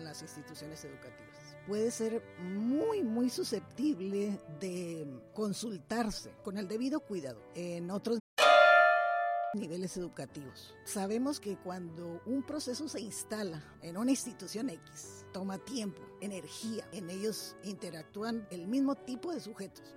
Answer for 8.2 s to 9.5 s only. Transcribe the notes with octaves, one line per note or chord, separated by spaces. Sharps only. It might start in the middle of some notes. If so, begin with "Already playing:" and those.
D5 D#5 F5